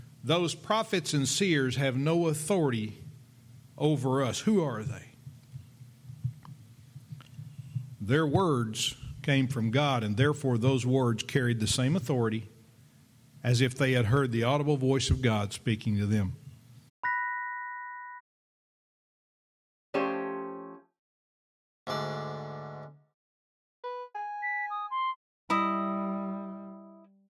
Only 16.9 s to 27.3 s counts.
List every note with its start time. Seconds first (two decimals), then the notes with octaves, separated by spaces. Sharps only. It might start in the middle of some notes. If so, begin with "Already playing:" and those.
17.04 B5 F#6 A#6 B6
19.94 F3 A3 C#4 G4 C5 C#5
21.87 D2 G#2 D3 D5
23.84 B4
24.15 G#5
24.42 B6
24.70 D#6
24.91 C6
25.50 G3 E4 D#5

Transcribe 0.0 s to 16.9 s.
Those prophets and seers have no authority over us. Who are they? Their words came from God, and therefore those words carried the same authority as if they had heard the audible voice of God speaking to them.